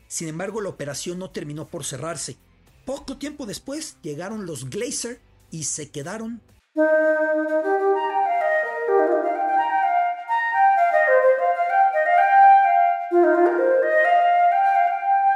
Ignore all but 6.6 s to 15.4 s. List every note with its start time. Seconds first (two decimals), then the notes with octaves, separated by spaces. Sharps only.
6.76 D#4
7.47 D#4
7.63 G4
7.79 G4
7.94 A#5
8.10 G5
8.26 F5
8.41 D#5
8.64 A#4
8.88 G4
8.99 D#4
9.07 F4
9.12 D#4
9.23 F5
9.35 G5
9.47 G5
9.58 A#5
9.70 G5
9.83 F5
10.29 A#5
10.53 G5
10.76 F5
10.93 D#5
11.08 C5
11.23 C5
11.39 F5
11.55 F5
11.70 G5
11.94 D#5
12.06 F5
12.18 G5
12.65 F5
13.11 F4
13.24 D#4
13.35 F4
13.46 A#4
13.58 C5
13.82 D#5
14.05 F5
14.52 G5
14.64 G5
14.75 F5
14.87 G5